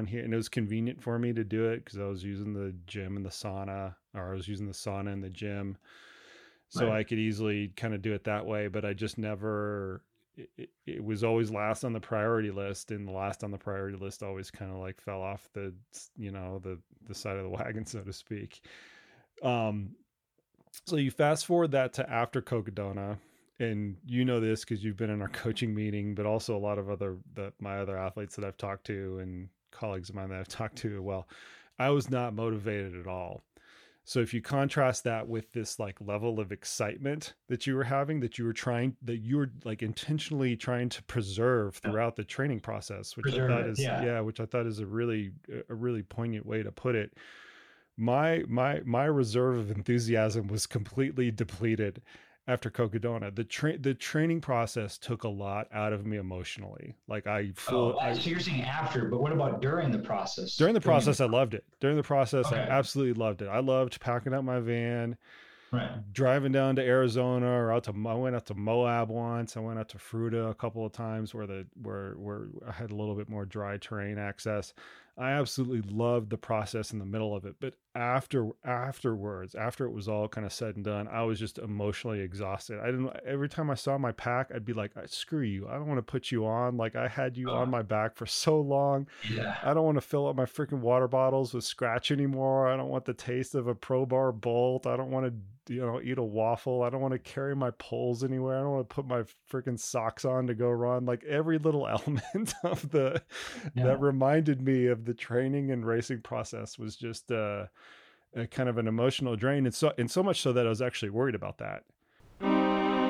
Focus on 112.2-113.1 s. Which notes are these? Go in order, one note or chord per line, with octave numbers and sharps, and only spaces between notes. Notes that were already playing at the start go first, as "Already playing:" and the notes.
G3 C4 D#4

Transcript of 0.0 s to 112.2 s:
here, and it was convenient for me to do it because I was using the gym and the sauna, or I was using the sauna and the gym, so right. I could easily kind of do it that way. But I just never it, it, was always last on the priority list and the last on the priority list always kind of like fell off the you know the the side of the wagon so to speak um so you fast forward that to after cocodona and you know this because you've been in our coaching meeting but also a lot of other the my other athletes that i've talked to and colleagues of mine that i've talked to well i was not motivated at all so if you contrast that with this like level of excitement that you were having, that you were trying, that you were like intentionally trying to preserve throughout the training process, which preserve I thought it, is yeah. yeah, which I thought is a really a really poignant way to put it. My my my reserve of enthusiasm was completely depleted after Cocodona. The tra- the training process took a lot out of me emotionally. Like I feel. Oh, so you're saying after, but what about during the process? During the process, during the- I loved it. During the process, okay. I absolutely loved it. I loved packing up my van, Right. Driving down to Arizona or out to I went out to Moab once. I went out to Fruita a couple of times where the where where I had a little bit more dry terrain access. I absolutely loved the process in the middle of it, but after afterwards, after it was all kind of said and done, I was just emotionally exhausted. I didn't. Every time I saw my pack, I'd be like, "Screw you! I don't want to put you on. Like I had you on my back for so long. Yeah. I don't want to fill up my freaking water bottles with Skratch anymore. I don't want the taste of a ProBar Bolt. I don't want to." you know, eat a waffle. I don't want to carry my poles anywhere. I don't want to put my freaking socks on to go run. Like every little element of the yeah. that reminded me of the training and racing process was just uh, a kind of an emotional drain. And so, and so much so that I was actually worried about that.